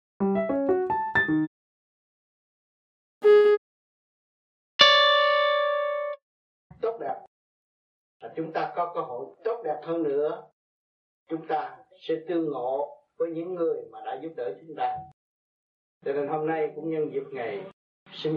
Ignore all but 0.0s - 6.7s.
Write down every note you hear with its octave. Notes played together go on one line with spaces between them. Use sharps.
G3
E5
C#4
F#4
A5
A6
D#3
G#4
C#5 D5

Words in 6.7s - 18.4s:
tốt đẹp, và chúng ta có cơ hội tốt đẹp hơn nữa, chúng ta sẽ tương ngộ với những người mà đã giúp đỡ chúng ta. Cho nên hôm nay cũng nhân dịp ngày sinh